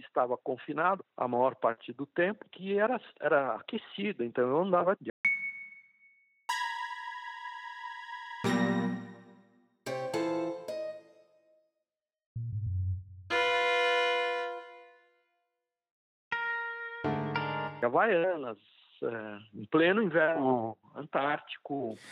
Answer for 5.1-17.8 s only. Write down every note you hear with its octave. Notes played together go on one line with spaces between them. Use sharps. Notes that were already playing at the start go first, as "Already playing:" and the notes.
C#7
A#5 B5 G#6
A#2 F#3 G3 B3 A#6
C3 C4 G4 C#5
E3 F3 A4 C5 F5 A5
D#5
A#2
G#2
F#2
F4 B4
A#4
G#2 D3 A3
G#3 D4 A#4